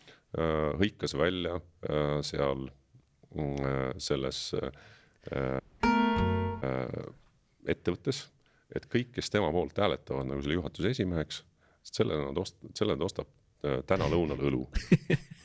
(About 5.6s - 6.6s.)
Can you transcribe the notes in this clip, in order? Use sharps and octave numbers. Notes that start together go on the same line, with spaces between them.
A3 B3 A#4
F#2 F#3